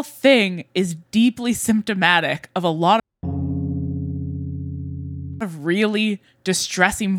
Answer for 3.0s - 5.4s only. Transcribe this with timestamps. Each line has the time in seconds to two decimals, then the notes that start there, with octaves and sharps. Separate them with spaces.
3.23 F2 C#3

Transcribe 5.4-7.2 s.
of really distressing